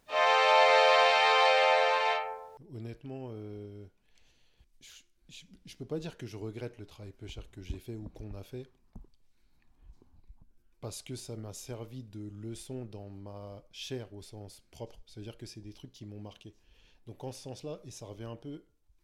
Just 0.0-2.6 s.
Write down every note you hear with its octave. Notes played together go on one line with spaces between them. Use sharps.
A4 C5 D#5 F5 G5 A5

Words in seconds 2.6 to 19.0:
Honnêtement, euh, je, je, je peux pas dire que je regrette le travail peu cher que j'ai fait ou qu'on a fait. Parce que ça m'a servi de leçon dans ma chair au sens propre. C'est-à-dire que c'est des trucs qui m'ont marqué. Donc en ce sens-là, et ça revient un peu,